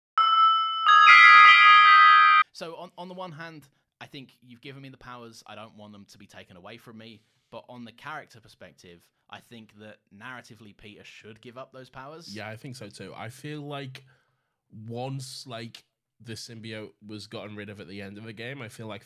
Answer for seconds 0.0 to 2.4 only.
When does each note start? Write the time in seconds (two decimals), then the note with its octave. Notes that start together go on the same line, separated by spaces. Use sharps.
0.18 E6
0.87 D#6 G#6
1.07 F6 B6 C7 D7 D#7
1.45 D#6 B6 D7 G7
1.85 G6 B6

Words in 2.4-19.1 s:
So on on the one hand, I think you've given me the powers. I don't want them to be taken away from me. But on the character perspective, I think that narratively Peter should give up those powers. Yeah, I think so too. I feel like once like the symbiote was gotten rid of at the end of the game, I feel like